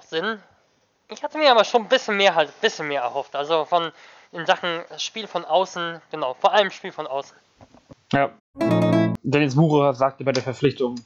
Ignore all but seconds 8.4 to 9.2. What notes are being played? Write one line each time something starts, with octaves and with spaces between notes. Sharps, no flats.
A#2 F3 A3 C#4 E4
D#4
D#4
E4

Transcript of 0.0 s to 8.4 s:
Sinn. Ich hatte mir aber schon ein bisschen mehr halt, bisschen mehr erhofft. Also von in Sachen Spiel von außen, genau, vor allem Spiel von außen. Ja,